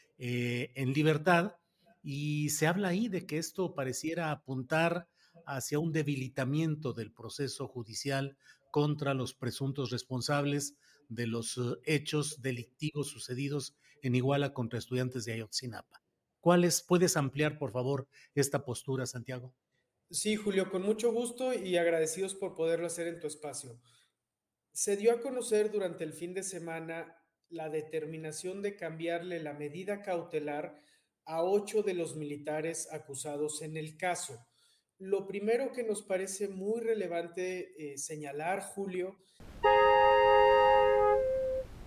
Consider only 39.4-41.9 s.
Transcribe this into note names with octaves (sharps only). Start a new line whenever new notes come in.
G#4 C5 A#5